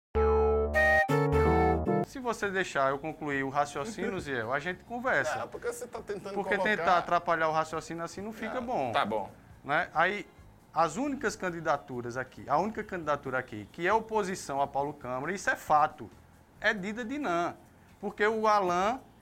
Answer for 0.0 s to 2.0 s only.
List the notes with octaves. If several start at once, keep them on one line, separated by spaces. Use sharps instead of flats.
D2 A4 G#5
D#5 G5
D3 C#4 A4 A#4
D#2 A4
E3 G3 F#5
C3 D#3 G3 F4 A4